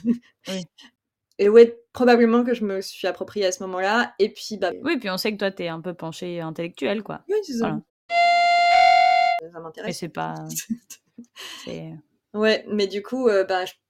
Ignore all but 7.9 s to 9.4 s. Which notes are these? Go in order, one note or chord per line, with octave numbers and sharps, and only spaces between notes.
F5
F#5